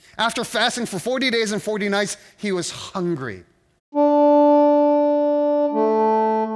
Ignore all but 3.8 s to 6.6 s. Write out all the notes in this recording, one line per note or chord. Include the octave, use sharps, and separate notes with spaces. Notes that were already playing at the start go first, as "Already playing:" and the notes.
D4
A3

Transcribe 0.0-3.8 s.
After fasting for 40 days and 40 nights, he was hungry.